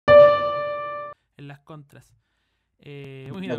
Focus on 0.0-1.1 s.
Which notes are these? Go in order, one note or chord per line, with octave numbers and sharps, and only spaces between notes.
D5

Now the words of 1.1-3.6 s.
En las contras. Eh, Una mira.